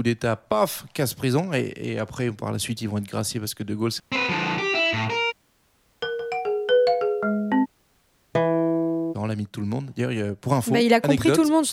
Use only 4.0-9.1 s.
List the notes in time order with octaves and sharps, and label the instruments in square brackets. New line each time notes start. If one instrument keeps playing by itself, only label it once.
[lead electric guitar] C4 B4
D3 F3
G4
E4
A2
A#4
[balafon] A#4
A#4
F#5
G#4
B4
F5
G#4
G#3
C4
[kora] E3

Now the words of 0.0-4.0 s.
d'État, paf, casse prison. Et, et après, par la suite, ils vont être graciés parce que De Gaulle, c'est